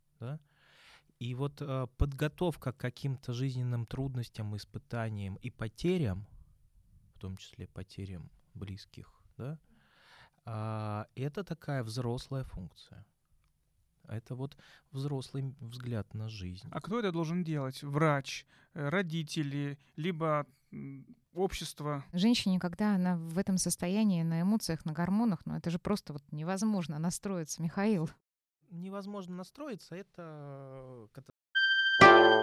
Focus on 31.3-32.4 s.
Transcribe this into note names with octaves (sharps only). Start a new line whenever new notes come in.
G6
A2 F4 G4 D5 E5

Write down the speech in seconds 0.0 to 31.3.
Да? И вот а, подготовка к каким-то жизненным трудностям, испытаниям и потерям, в том числе потерям близких, да, а, это такая взрослая функция. Это вот взрослый взгляд на жизнь. А кто это должен делать? Врач, э, родители, либо общество? Женщине, когда она в этом состоянии, на эмоциях, на гормонах, ну это же просто вот невозможно настроиться, Михаил. Невозможно настроиться, это